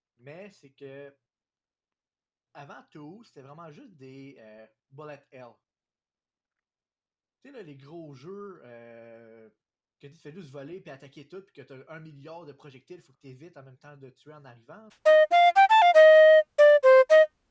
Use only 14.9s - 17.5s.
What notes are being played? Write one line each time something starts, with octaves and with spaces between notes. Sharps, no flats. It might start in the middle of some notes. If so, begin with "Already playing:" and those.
D#5
F5
G5
A5
F5
D#5
D5
C5
D#5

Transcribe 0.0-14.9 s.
mais c'est que avant tout, c'était vraiment juste des euh, bullet hell. Tu sais, là, les gros jeux euh, que tu fais juste voler puis attaquer tout, puis que tu as un milliard de projectiles, faut que tu évites en même temps de tuer en arrivant.